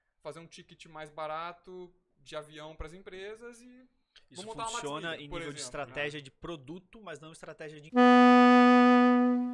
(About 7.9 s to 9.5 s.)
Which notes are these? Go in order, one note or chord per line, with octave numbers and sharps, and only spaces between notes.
B3